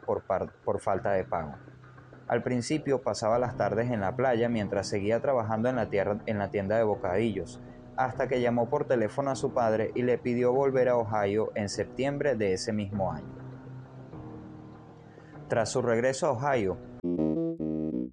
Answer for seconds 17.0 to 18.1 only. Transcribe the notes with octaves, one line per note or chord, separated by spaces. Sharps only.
F2
D#2
E3
D#2
B1